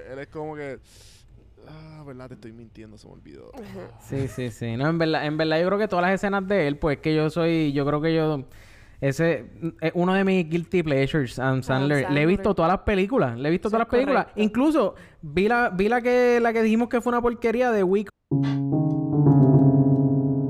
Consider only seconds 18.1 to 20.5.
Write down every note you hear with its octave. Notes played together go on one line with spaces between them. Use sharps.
C#3
D#3
D3
C#3
C3
C#3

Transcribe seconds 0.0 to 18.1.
Él es como que... Ah, verdad, te estoy mintiendo, se me olvidó. Sí, sí, sí. No, en verdad, en verdad yo creo que todas las escenas de él, pues que yo soy, yo creo que yo ese es uno de mis guilty pleasures, Adam Sandler. Le he visto todas las películas, le he visto Eso todas las películas. correcto. Incluso vi la vi la que la que dijimos que fue una porquería de Week